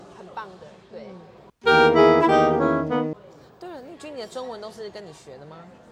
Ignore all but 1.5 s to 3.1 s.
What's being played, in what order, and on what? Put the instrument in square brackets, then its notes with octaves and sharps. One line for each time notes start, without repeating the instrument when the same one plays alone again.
[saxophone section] E2 D#3 A#3 G4 A#4
E4 G#4
E4
E2 D#3 A#3 D#4 G4
G4
C#4 E4
D#3 A#3 B3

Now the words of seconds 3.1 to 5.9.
对了，那君你的中文都是跟你学的吗？